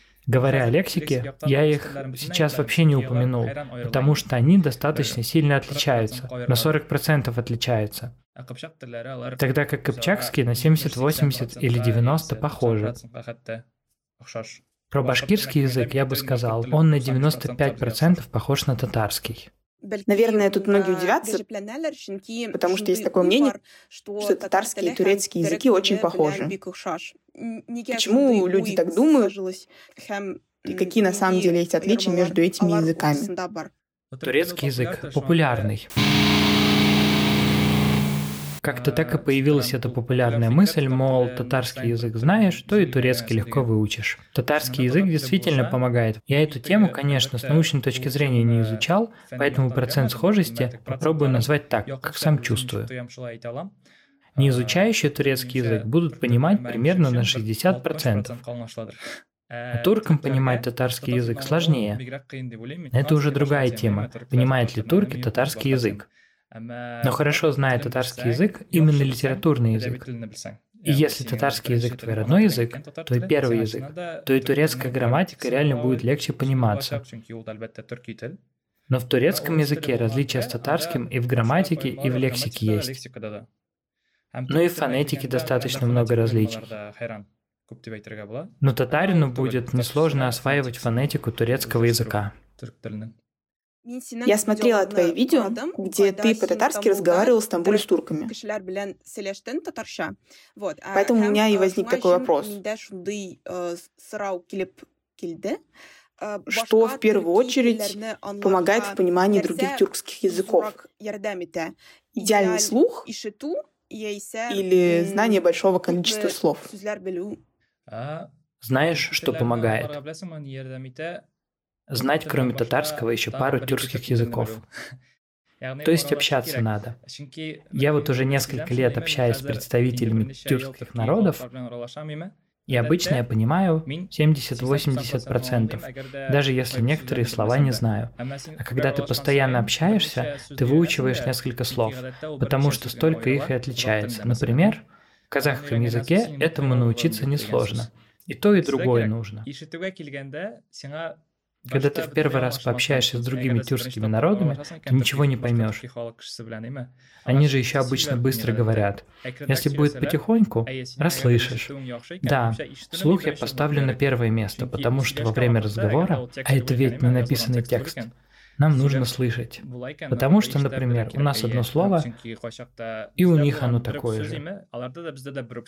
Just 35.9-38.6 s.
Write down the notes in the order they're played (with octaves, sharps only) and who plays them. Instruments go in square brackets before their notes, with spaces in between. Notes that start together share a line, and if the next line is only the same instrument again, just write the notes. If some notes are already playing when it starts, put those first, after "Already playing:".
[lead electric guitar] D3 G#3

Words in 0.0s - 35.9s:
Говоря о лексике, я их сейчас вообще не упомянул, потому что они достаточно сильно отличаются, на 40% отличаются. Тогда как кыпчакский на 70, 80 или 90 похожи. Про башкирский язык я бы сказал, он на 95% похож на татарский. Наверное, тут многие удивятся, потому что есть такое мнение, что татарский и турецкий языки очень похожи. Почему люди так думают? И какие на самом деле есть отличия между этими языками? Турецкий язык популярный.